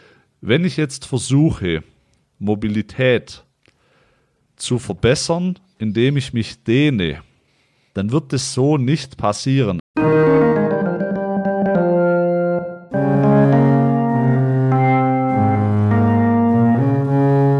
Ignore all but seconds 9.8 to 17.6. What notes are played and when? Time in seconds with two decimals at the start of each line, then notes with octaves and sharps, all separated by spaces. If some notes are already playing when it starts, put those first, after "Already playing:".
9.97 D#3 D#4
10.12 D#4
10.27 C#4
10.42 A#3
10.56 G#3
10.71 G3
10.86 F3
11.00 G3
11.16 G3
11.45 G3
11.66 G3
11.75 F3
12.94 C#3 G3
13.24 G#3
13.53 A#3
14.13 C3
14.72 C4
15.32 G#2
15.91 A#3
16.50 A#2
16.80 C#3
17.09 C#3